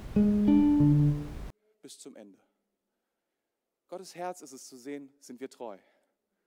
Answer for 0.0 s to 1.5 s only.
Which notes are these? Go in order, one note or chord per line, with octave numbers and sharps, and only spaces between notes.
G#3
D4
D3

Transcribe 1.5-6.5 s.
bis zum Ende. Gottes Herz ist es zu sehen, sind wir treu.